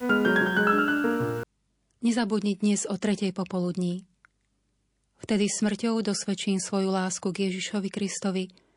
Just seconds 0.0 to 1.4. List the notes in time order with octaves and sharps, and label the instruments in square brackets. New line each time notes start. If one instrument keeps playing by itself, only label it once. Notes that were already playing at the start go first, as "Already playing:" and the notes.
Already playing: [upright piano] B3
G#3 F6
F#3 G6
G#6
F#3
G6
G#3 F#6
E6
D4
F6
D4 F#6
A#3
A#2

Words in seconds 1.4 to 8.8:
Nezabudni dnes o tretej popoludní. Vtedy smrťou dosvedčím svoju lásku k Ježišovi Kristovi